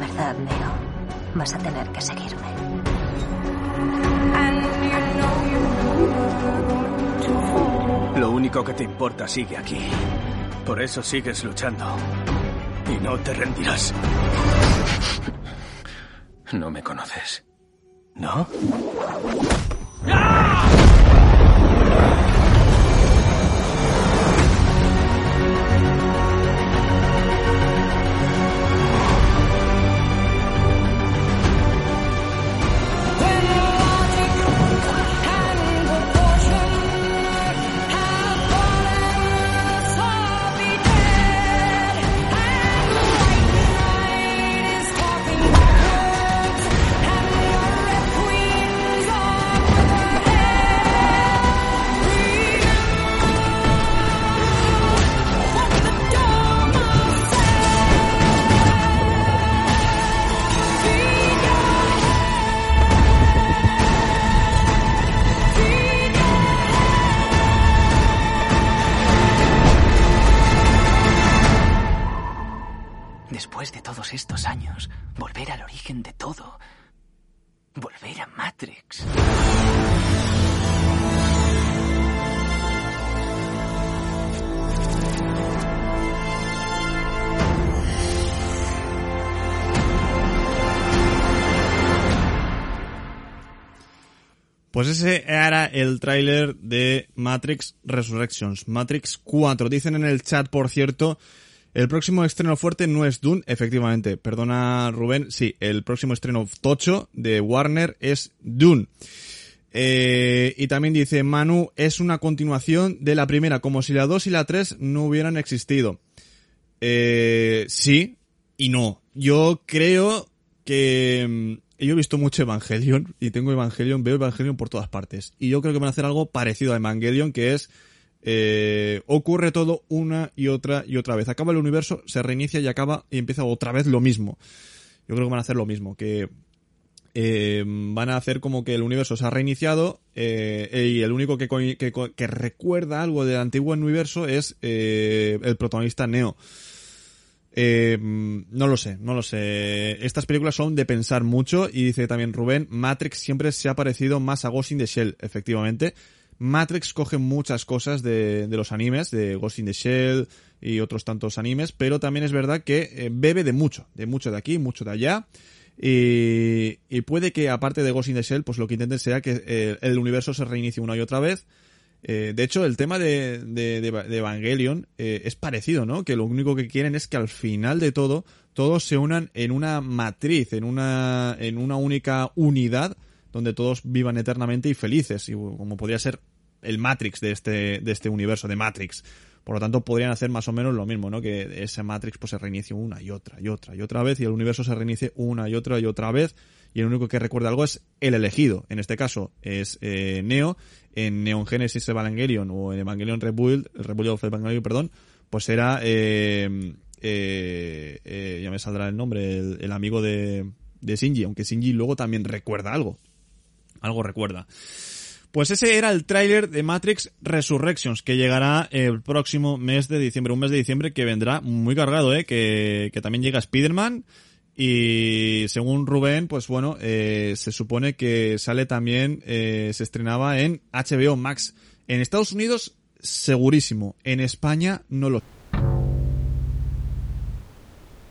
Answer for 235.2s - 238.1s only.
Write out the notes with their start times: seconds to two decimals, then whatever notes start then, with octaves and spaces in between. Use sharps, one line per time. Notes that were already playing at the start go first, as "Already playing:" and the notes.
235.53 G1 C2